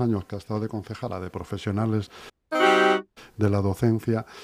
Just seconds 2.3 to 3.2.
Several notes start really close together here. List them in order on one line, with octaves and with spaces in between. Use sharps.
D#4 C4 F#4 G4 G3